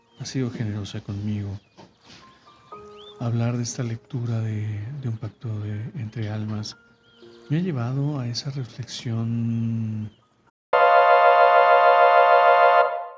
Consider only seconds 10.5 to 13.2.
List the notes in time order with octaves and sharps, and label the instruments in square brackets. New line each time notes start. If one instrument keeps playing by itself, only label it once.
[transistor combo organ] B4 C#5 D#5 F5 A5 C6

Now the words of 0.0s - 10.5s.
ha sido generosa conmigo. Hablar de esta lectura de, un pacto entre almas me ha llevado a esa reflexión